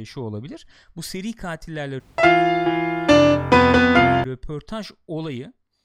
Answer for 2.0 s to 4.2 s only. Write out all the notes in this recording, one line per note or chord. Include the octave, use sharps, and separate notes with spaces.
E5
E3 F4 F5
E3
F1 D4 D5
F2 B3 B4
B3 B4
C2 F4 F5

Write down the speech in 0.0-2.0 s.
şu olabilir. Bu seri katillerle